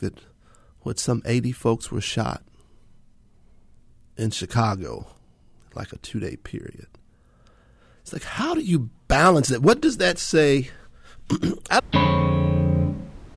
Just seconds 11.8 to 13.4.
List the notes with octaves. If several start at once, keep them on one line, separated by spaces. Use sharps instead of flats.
F2 D3 G#3 C4 C#5 B5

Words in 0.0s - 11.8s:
that what some 80 folks were shot in Chicago, like a two day period. It's like, how do you balance that? What does that say? I